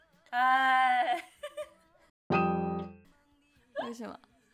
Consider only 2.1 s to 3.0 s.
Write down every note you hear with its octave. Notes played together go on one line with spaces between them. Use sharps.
F2 G3 G5 D#6 D#7 E7